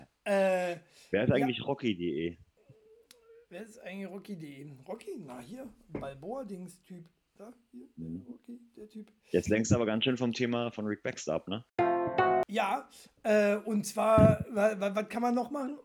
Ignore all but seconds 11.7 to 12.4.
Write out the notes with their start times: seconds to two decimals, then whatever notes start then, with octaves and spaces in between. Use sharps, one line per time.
11.78 C3 F3 A3 F4
12.18 A2 E3 G#3 F#4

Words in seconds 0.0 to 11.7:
äh, Wer ist eigentlich Rocky.de? wer ist eigentlich Rocky.de? Rocky? Na hier, Balboa-Dings-Typ. Da, hier, Mhm. Rocky, der Typ. Jetzt lenkst du aber ganz schön vom Thema von Rick Baxter ab, ne?